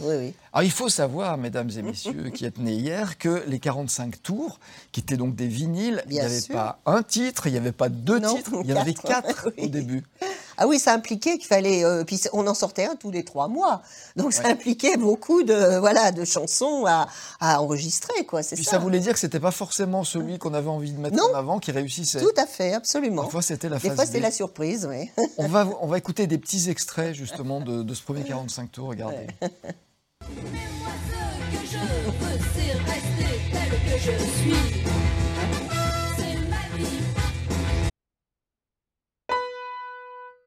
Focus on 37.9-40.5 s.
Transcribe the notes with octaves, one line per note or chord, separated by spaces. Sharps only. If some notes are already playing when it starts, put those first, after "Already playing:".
B4 B5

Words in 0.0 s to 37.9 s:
Oui, oui. Alors, il faut savoir, mesdames et messieurs qui êtes nés hier, que les 45 tours, qui étaient donc des vinyles, il n'y avait sûr. pas un titre, il n'y avait pas deux Non, titres, il y en avait quatre. au début. Ah oui, ça impliquait qu'il fallait. euh, puis on en sortait un tous les trois mois, donc ça impliquait beaucoup de voilà de chansons à, à enregistrer, quoi. Puis ça. ça voulait dire que c'était pas forcément celui qu'on avait envie de mettre Non. en avant qui réussissait. Tout à fait, absolument. Parfois, c'était la Des fois, la surprise, oui. On va, on va écouter des petits extraits justement de, de ce premier 45 tours. Regardez. Moi, ce que je veux, c'est rester tel que je suis.